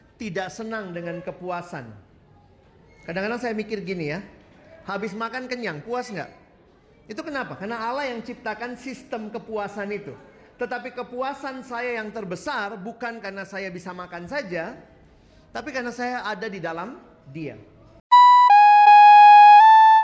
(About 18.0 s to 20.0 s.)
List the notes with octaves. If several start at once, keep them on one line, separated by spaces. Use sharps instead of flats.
B5
G#5
G#5
A5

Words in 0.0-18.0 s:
tidak senang dengan kepuasan. Kadang-kadang saya mikir gini ya, Habis makan kenyang, puas nggak? Itu kenapa? Karena Allah yang ciptakan sistem kepuasan itu. Tetapi kepuasan saya yang terbesar bukan karena saya bisa makan saja, tapi karena saya ada di dalam Dia.